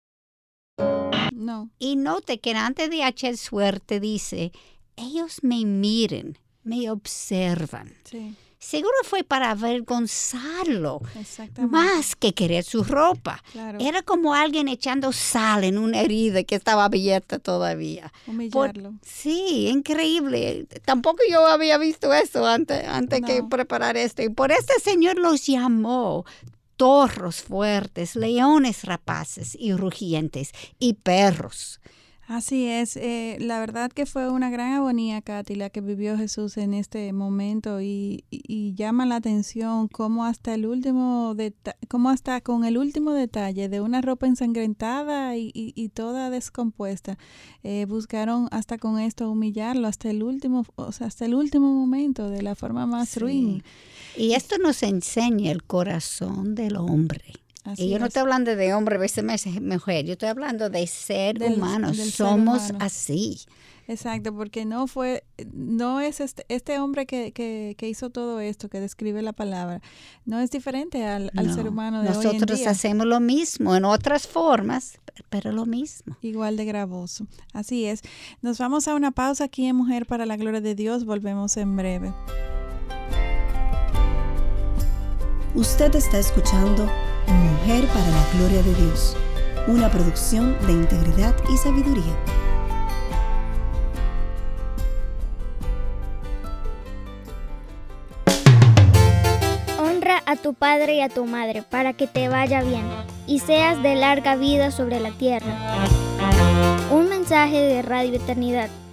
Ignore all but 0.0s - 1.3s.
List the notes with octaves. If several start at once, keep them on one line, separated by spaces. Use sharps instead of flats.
F#2 G#3
D#2 G#3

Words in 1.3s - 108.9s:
No. Y note que antes de echar suerte dice, ellos me miren, me observan. Sí. seguro fue para avergonzarlo, más que querer su ropa. Era como alguien echando sal en una herida que estaba abierta todavía. Humillarlo. sí, increíble. Tampoco yo había visto eso antes, antes que preparar esto. Y por este Señor los llamó torros fuertes, leones rapaces y rugientes y perros. Así es, eh, la verdad que fue una gran agonía, Katy, la que vivió Jesús en este momento y, llama la atención cómo hasta el último cómo hasta con el último detalle de una ropa ensangrentada y, toda descompuesta, eh, buscaron hasta con esto humillarlo hasta el último, o sea, hasta el último momento de la forma más ruin. Y esto nos enseña el corazón del hombre y yo no estoy hablando de hombre versus mujer, yo estoy hablando de ser humano, somos así. Exacto, porque no fue, no es este, este hombre que, que, que, hizo todo esto, que describe la palabra, no es diferente al, ser humano de Nosotros hoy en día. hacemos lo mismo, en otras formas, pero lo mismo. Igual de gravoso. Así es. Nos vamos a una pausa aquí en Mujer para la Gloria de Dios, volvemos en breve. Usted está escuchando Mujer para la Gloria de Dios, una producción de integridad y sabiduría. Honra a tu padre y a tu madre para que te vaya bien y seas de larga vida sobre la tierra. Un mensaje de Radio Eternidad,